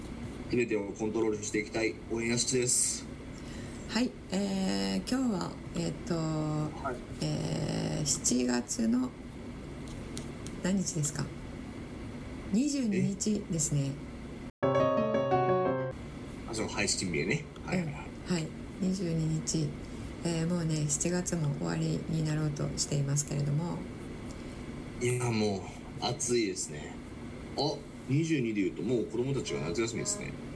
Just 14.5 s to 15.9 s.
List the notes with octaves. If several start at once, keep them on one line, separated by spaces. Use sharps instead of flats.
C3 C#5
C#5
C3 D#5
A3 D#5
C3 C#5
C3 F#4
F#3 C#5
C3 C5